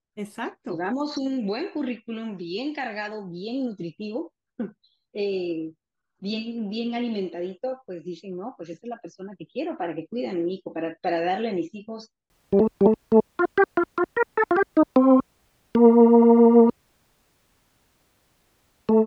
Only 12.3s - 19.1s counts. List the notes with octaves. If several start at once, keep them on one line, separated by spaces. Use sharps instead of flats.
G3
A3
G3
A3
A3
F4
G4
F4
F4
A#4
A4
F4
G4
D#4
C4
A#3
A3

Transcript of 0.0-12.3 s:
Exacto. Damos un buen currículum, bien cargado, bien nutritivo, eh, bien, bien alimentadito, pues dicen, no, pues esta es la persona que quiero para que cuide a mi hijo, para, para darle a mis hijos